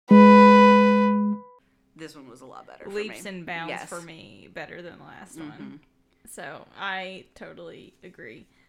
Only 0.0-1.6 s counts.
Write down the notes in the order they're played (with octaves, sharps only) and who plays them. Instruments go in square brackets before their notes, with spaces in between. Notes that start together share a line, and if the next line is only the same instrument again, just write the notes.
[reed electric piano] G#3 [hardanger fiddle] B4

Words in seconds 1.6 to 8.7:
this one was a lot better. leaps for me. and bounds Yes. for me better than the last one. Mm-hmm. So I totally agree.